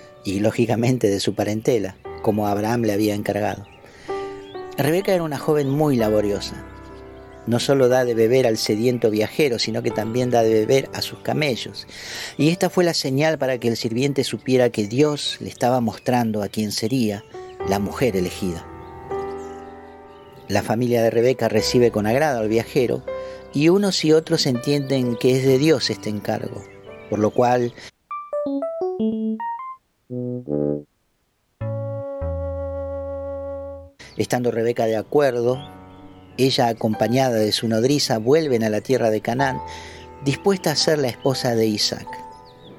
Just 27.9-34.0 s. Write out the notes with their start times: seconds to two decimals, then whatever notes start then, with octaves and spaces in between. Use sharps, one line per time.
28.11 D6
28.33 D5
28.46 C#4
28.62 E5
28.81 F#4
29.00 A3
29.12 A3
29.40 A#5
29.59 C6
30.10 B2
30.47 D2
31.61 A2 C#4
32.22 E2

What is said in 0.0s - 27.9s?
y lógicamente de su parentela como Abraham le había encargado. Rebeca era una joven muy laboriosa. No solo da de beber al sediento viajero, sino que también da de beber a sus camellos. Y esta fue la señal para que el sirviente supiera que Dios le estaba mostrando a quién sería la mujer elegida. La familia de Rebeca recibe con agrado al viajero y unos y otros entienden que es de Dios este encargo, por lo cual,